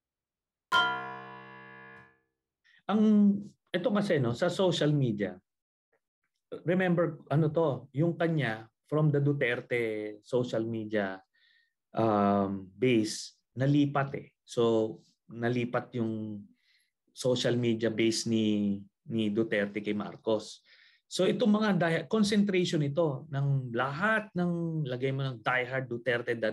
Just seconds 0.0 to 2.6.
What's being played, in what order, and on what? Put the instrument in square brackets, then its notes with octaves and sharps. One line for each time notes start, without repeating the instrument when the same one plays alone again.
[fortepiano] C2 B5 [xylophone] C6 F6 G7